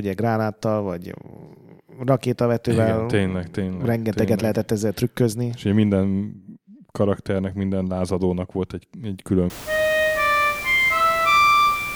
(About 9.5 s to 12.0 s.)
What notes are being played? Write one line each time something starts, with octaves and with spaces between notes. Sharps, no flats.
D#5
D5
C6
E5
D6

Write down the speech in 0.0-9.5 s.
ugye gránáttal, vagy rakétavetővel. Igen, tényleg, tényleg. Rengeteget tényleg. lehetett ezzel trükközni. És minden karakternek, minden lázadónak volt egy, egy külön